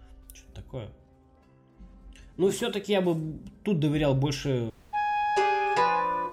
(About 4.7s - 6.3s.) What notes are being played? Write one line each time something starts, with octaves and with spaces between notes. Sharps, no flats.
G#5
D4 G4 G#4
F3 D4 B4